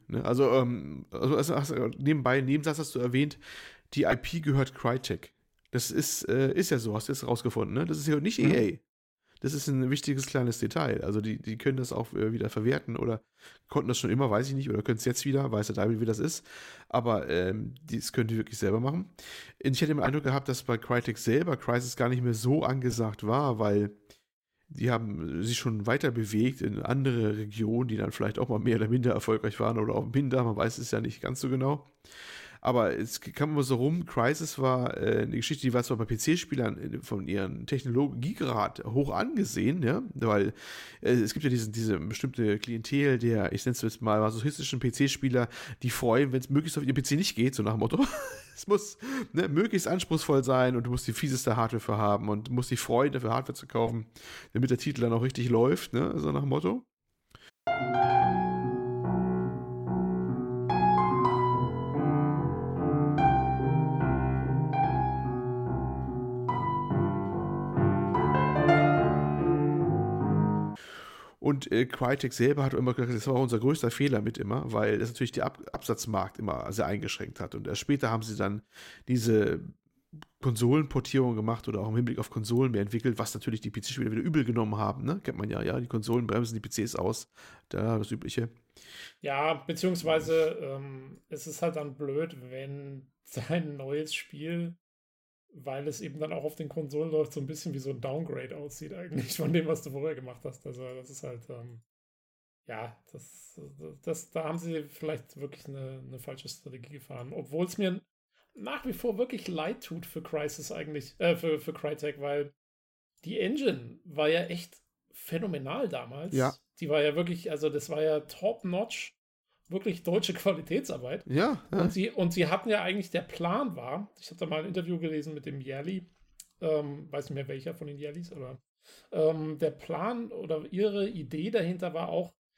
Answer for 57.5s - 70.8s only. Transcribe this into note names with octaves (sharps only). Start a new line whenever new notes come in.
F5
B2
G5
G#5
G5
B1 G#5
B2
B1
B2
B1
B2
B1 G#5
C6
B2
B5
F1
F2 D3
F1
F2
D3
C2 G5
C3 D#3
C2
C3 D#3
G5
C2 G#5
B2
C2
B2
G1 B5
G2 F3
G1
G2 F3
D2 B5
C5
D3 F3 D5
F5
D#5
D2
D3 F3
G#1
G#2 D#3